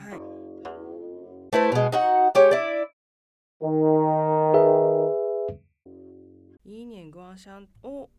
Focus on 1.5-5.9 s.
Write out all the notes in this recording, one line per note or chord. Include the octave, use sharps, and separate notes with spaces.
A3 E4 B4 C5
B2 G#3
D#4 F#4 F#5
G#3 G4 C#5
E4 D5
D#3
G#4 B4 E5